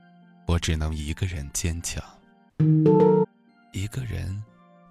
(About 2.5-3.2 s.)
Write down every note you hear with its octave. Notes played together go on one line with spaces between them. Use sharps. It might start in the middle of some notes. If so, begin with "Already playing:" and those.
D#3
F#3 A4
A#4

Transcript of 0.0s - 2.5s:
我只能一个人坚强，